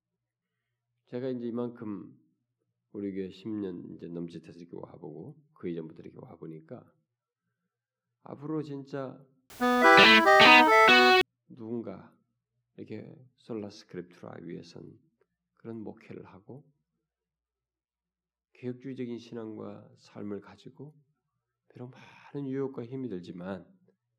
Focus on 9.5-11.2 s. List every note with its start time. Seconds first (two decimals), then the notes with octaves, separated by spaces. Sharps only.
9.61 B3
9.81 E4 G4 B4 E5
9.99 G3
10.03 A3 E4
10.25 G4 D#5
10.41 A3
10.45 B3 D#4
10.67 A4 E5
10.88 B3 F#4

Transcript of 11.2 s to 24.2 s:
누군가 이렇게 솔라 스크립트라 위해선 그런 목회를 하고 개혁주의적인 신앙과 삶을 가지고 비록 많은 유혹과 힘이 들지만